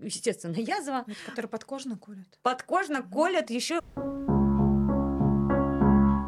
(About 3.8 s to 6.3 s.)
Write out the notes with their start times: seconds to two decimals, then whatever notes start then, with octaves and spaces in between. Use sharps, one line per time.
3.97 C#4
4.28 C#2
4.59 C#2
4.89 C#4
5.20 C#2
5.50 C#4
5.81 C#2